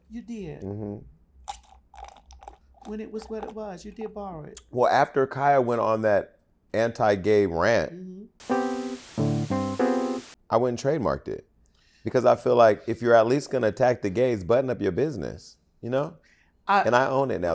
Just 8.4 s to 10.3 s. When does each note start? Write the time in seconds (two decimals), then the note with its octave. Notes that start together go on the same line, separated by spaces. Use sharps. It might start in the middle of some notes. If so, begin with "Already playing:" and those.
8.50 B3 C4 G4
9.18 A2 D3
9.50 G2 C4 C6
9.79 B3 C4 F4 G4 G#4